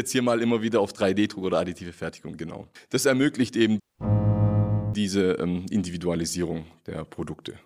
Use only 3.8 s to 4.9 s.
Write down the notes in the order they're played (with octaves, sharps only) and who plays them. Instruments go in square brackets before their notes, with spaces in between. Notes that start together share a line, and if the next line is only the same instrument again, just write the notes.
[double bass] A1 G#2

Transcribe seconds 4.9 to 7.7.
diese ähm, Individualisierung der Produkte